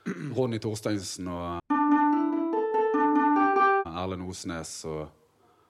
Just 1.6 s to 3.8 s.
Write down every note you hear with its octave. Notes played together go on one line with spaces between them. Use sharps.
D4
D4
E4
E4
A4
A4
D4
D4
G4
G4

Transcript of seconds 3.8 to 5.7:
Erlend Osnes og